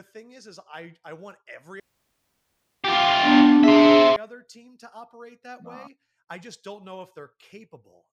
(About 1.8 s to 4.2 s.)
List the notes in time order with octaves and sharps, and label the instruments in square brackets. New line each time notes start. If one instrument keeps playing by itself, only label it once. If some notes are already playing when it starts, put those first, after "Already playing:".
[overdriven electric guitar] F4 G4
[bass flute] B3 [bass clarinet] D4
[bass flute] G#4 [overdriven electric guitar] C5 E5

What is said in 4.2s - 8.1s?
other team to operate that nah. way. I just don't know if they're capable.